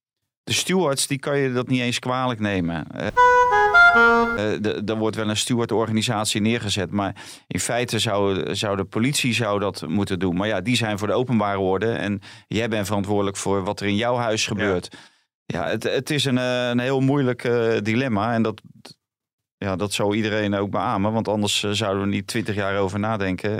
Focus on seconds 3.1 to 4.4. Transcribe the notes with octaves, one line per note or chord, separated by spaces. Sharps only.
B4
G#4
F5
A#3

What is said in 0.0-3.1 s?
De stewards, die kan je dat niet eens kwalijk nemen.